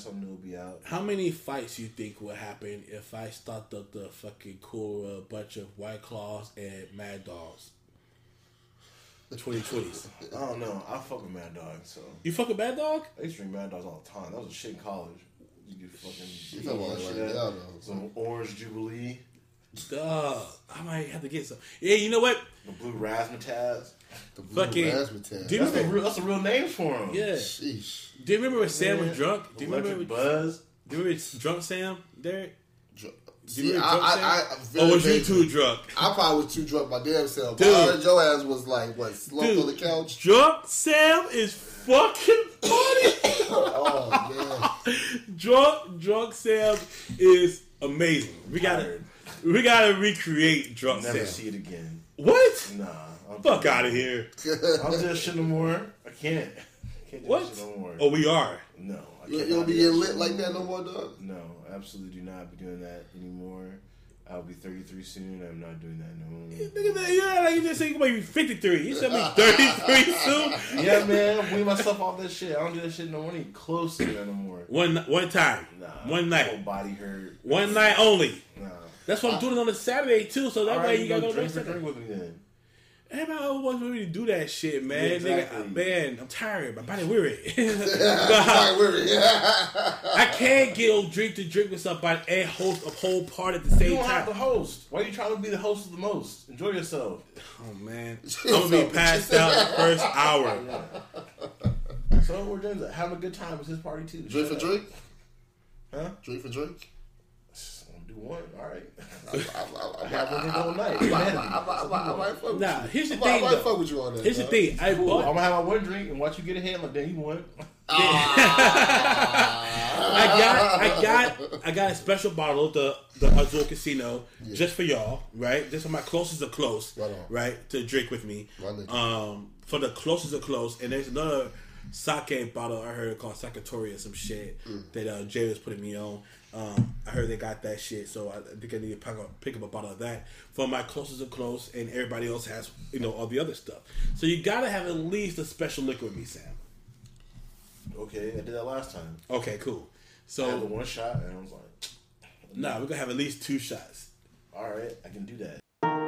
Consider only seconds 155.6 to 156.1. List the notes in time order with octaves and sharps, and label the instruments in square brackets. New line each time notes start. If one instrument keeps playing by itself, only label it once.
[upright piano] D#3 [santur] A#4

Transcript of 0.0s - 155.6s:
Something new will be out. How many fights you think would happen if I stocked up the fucking cool uh, bunch of White Claws and Mad Dogs? The 2020s. I don't know. I fuck with Mad Dog, so You fucking Mad Dog? I used to drink Mad Dogs all the time. That was a shit in college. You could fucking You talking about shit right at- though. some orange jubilee, Duh. I might have to get some. Yeah, you know what? the blue razzmatazz. The blue Fucking- razzmatazz. Do you That's a remember- real, that's a real name for him. Yeah. Sheesh. Do you remember when Sam was drunk? Do you Electric remember? Buzz. Do you remember drunk Sam, Derek? Dr- Do See, you I, I, I, I'm or was you too drunk? I probably was too drunk my damn self. Dude. Dude. I your ass was like, what, slumped on the couch? Drunk Sam is fucking funny. Oh, man. drunk, drunk Sam is amazing. We gotta, we gotta recreate drunk Never Sam. see it again. What? Nah. I'm Fuck out of here. I'll just that shit no more. I can't. I can't do What? that shit no more. Oh, we are. No. I You, cannot you don't be do getting that lit like that no more, dog? No, absolutely do not be doing that anymore. I'll be 33 soon. I'm not doing that no more. Nigga, man, yeah, like you just said you might be 53. You said me 33 soon. Yeah, man, I'm weaning myself off that shit. I don't do that shit no more. I ain't close to that no more. One one time, Nah, one Whole night, body hurt. one night only. Nah. That's what I'm doing it on a Saturday too. So that way right, you gotta go drink to drink with me then. Everybody always wants me to do that shit, man. Yeah, exactly. Nigga, man, I'm tired. My body weary. Like, we're- I can't get on drink to drink with somebody and host a whole party at the same You same don't have time. to host. Why are you trying to be the host of the most? Enjoy yourself. Oh man, I'm gonna be passed out the first hour. So we're doing that. Having a good time. It's his party too. Drink for up. drink? Huh? Drink for drink? I'm gonna do one. All right. I, I, I, Have one drink all night. I, might fuck with Nah, here's the thing, I might though. fuck with you on that. Here's the dog. thing. I Cool. I'm gonna have my one drink and watch you get a hand like then you won. I got. I got. I got a special bottle of the the Azul Casino just for y'all, right? Just for my closest of close, Right on. right? To drink with me. Right. Um, for the closest of close, and there's another sake bottle I heard it called Sakatori or some shit Mm. that uh, Jay was putting me on. Um, I heard they got that shit, so I think I need to pick up, pick up a bottle of that for my closest of close, and everybody else has you know all the other stuff. So you gotta have at least a special liquor with me, Sam. Okay, I did that last time. Okay, cool. I had the So one shot and I was like, nah, we're gonna have at least two shots. All right, I can do that.